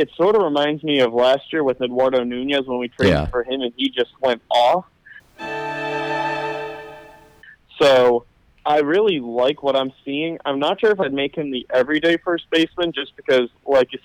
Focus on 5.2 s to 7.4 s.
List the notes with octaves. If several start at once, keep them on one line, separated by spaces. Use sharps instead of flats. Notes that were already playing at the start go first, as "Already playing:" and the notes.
D3 E4 D#5 G5 A5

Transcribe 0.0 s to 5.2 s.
It sort of reminds me of last year with Eduardo Nunez when we traded yeah. for him and he just went off.